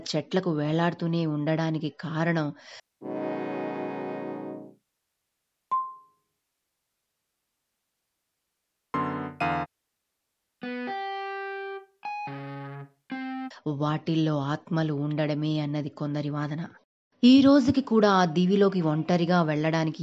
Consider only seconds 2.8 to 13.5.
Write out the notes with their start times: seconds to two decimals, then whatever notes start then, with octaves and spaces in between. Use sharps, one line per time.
3.04 B2 D#3 F#3 G#3 C#4 D#4
5.71 C6
8.94 F#2 D3 B3 C6
9.40 E2 D3 F5 D#7
10.63 B3
10.87 G4
12.05 G#5
12.27 C#3
13.12 C4